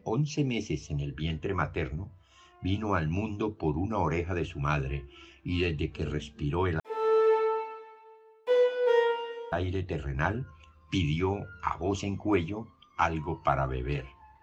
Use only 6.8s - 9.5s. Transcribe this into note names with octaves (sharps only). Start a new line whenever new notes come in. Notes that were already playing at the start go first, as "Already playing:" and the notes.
A4
B4
A#4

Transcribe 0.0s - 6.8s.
once meses en el vientre materno, vino al mundo por una oreja de su madre y desde que respiró el